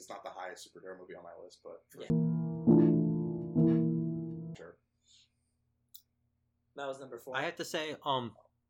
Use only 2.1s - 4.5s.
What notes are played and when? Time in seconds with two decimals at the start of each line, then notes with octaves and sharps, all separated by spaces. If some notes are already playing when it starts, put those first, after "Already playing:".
Already playing: E3 A#3
2.67 E3 A3 D4 F4
3.55 E3 A#3 E4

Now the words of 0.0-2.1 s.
It's not the highest superhero movie on my list, but for Yeah.